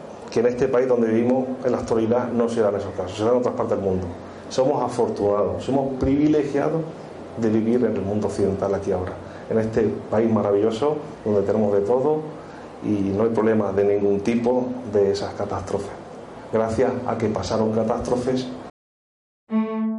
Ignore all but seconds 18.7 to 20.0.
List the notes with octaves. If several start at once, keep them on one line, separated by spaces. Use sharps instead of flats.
A3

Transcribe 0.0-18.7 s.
que en este país donde vivimos, en la actualidad, no se dan esos casos, se dan en otras partes del mundo. Somos afortunados, somos privilegiados de vivir en el mundo occidental aquí ahora, en este país maravilloso donde tenemos de todo y no hay problemas de ningún tipo de esas catástrofes. Gracias a que pasaron catástrofes,